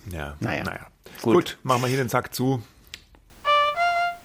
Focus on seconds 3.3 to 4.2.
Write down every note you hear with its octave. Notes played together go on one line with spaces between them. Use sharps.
D5
F5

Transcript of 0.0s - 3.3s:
Ja, Naja. naja. Gut. Gut. machen wir hier den Sack zu.